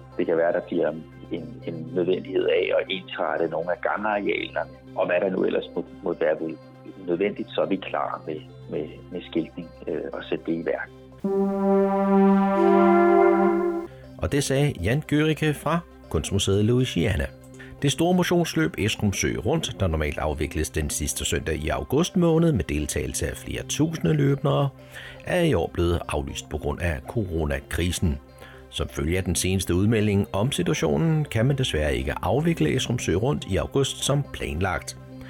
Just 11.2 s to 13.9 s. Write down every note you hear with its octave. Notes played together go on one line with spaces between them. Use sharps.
G3
F4